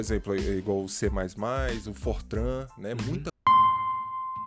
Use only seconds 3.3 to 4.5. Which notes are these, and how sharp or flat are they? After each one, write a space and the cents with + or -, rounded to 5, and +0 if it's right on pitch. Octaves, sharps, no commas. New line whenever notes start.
C6 -5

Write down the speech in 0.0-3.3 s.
exemplo, é igual o C++, o Fortran, né? Uhum. Muita